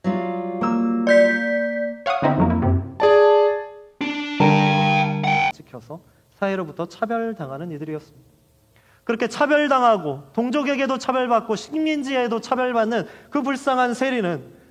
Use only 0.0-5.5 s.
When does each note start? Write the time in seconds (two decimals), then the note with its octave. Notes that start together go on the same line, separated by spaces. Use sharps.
0.04 F#3 G3 F4
0.61 A#3 E6
1.07 D5 G6 B6
2.06 C#5 F5 F#5 C#6 D#6
2.22 D3 B3 C4 D#4 E4
2.38 F2 F#3 A#3
2.50 E4
2.62 F#2 C3
3.00 G#4 D5 A5
4.01 D4
4.40 D3 G3 A#4 G5 A5
5.24 F#5 G5